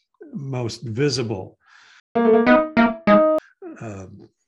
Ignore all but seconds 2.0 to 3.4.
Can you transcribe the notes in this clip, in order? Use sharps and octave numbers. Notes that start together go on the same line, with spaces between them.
A#3
A3
A#3
B3 D#4
A#3 E4
G#3 D#4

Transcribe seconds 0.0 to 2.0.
most visible